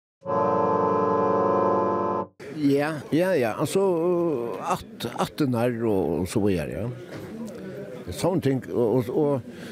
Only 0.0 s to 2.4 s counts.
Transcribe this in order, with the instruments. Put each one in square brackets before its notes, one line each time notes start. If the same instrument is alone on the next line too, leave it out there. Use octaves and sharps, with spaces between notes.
[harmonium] G2 A#2 D3 F3 F#3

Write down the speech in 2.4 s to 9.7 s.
Ja, ja, ja. Altså, att attenar og, og så vidare, ja. Sånt ting, og, og,